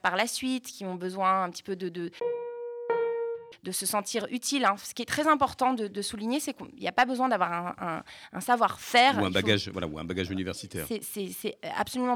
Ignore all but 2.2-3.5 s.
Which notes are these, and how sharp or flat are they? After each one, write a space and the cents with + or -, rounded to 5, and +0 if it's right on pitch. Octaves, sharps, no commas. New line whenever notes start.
A#4 +40
A#4 -5